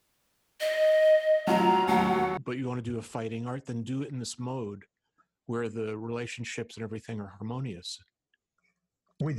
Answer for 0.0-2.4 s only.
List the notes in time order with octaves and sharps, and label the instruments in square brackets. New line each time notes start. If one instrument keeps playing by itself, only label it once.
[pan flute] D#5
[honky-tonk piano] F#3 F4 [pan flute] A#5
[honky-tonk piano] D#2 F#3 [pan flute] F#5